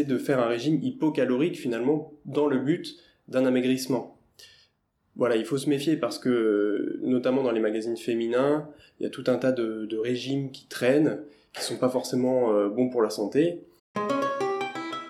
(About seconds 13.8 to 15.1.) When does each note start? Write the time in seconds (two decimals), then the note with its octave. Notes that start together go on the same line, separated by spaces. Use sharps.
13.96 G#3
14.09 C#4
14.22 C#5
14.40 G4
14.61 G5
14.75 E4
14.92 E5